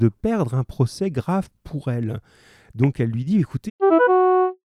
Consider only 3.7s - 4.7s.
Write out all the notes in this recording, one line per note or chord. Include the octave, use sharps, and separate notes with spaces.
G4
E4
B4
F#4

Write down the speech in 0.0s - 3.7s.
de perdre un procès grave pour elle. Donc elle lui dit écoutez,